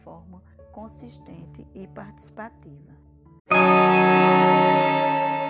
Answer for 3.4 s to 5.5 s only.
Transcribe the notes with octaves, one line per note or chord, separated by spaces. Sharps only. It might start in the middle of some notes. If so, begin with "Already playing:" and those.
D#3 F#3 C#4 D#4 A4 D#5 G#5